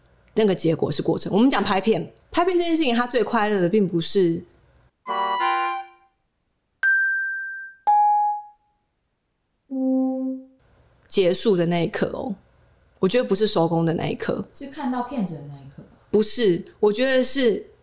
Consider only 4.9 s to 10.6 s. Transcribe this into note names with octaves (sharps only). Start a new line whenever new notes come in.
G3 A#3 F#4 B5
F4 B4 G5 A#5
G6
G#5
C4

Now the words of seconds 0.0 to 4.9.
那个结果，是过程。我们讲拍片，拍片这件事情，它最快乐的并不是